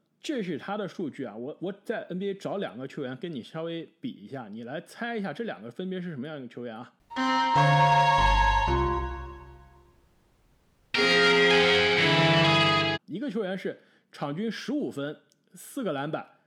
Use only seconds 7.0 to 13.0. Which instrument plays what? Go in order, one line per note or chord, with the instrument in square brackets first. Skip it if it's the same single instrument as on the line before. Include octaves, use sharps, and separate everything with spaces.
[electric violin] C4 [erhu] A#5
[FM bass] D3 [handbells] C5 F5 C#6 [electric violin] C#5
[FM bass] G1 [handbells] A5 C6
[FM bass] C2 [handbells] F4
[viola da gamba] F3 C4 G#4 [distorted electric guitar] A#4
[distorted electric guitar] F#5 G#5
[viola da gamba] G2 D3 E4 [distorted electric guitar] E3
[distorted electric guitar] G#4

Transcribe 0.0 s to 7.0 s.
这是他的数据啊，我我在 NBA 找两个球员跟你稍微比一下，你来猜一下这两个分别是什么样一个球员啊？